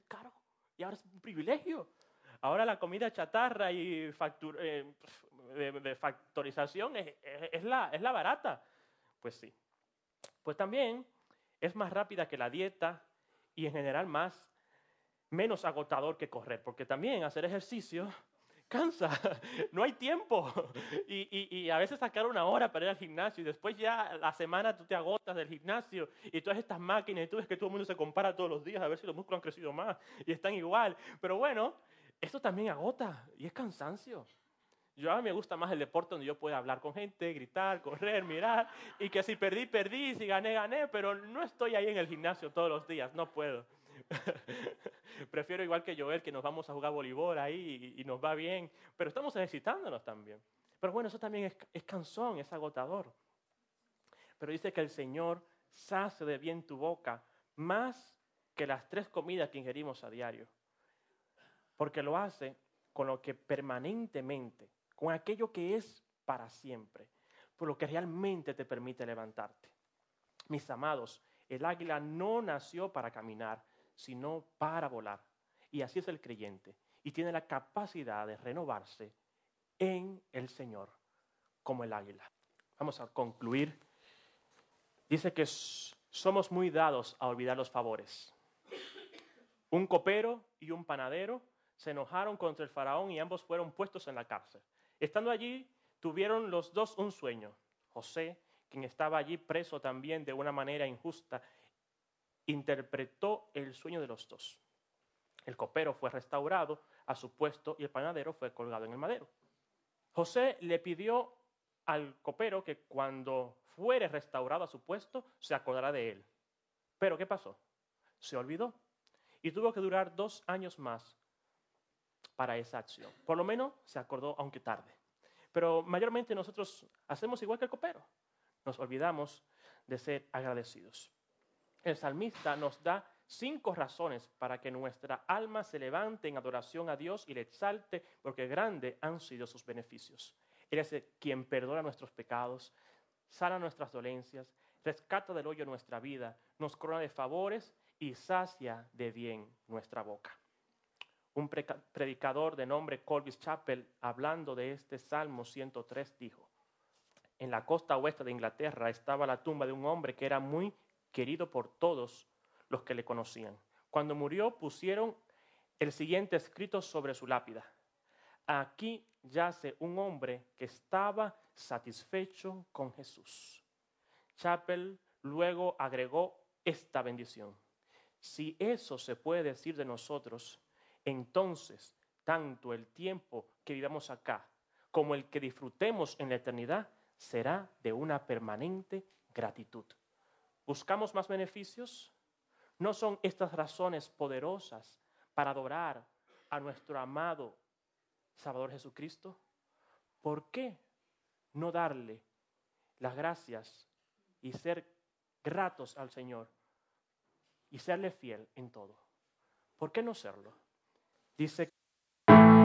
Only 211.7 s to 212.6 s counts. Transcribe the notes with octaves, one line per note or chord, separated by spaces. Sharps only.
A2 E3 A3